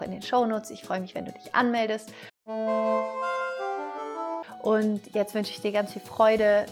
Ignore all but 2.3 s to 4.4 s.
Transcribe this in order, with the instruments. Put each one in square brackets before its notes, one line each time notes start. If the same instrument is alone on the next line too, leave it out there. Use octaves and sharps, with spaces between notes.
[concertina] A3
C5
C5
C5
F5
F5
G4
D4
A4
E4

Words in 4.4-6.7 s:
Und jetzt wünsche ich dir ganz viel Freude